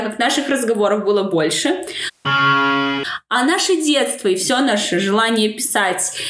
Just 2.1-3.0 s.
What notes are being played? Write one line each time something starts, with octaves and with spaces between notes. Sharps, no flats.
C#3 C#6 F6 F#7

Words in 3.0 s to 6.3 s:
а наше детство и все наше желание писать,